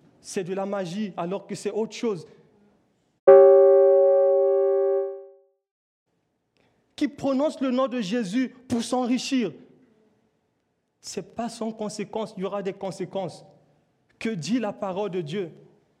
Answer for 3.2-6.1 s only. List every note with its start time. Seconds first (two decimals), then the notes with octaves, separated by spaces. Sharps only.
3.27 G4 C#5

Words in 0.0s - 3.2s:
c'est de la magie, alors que c'est autre chose.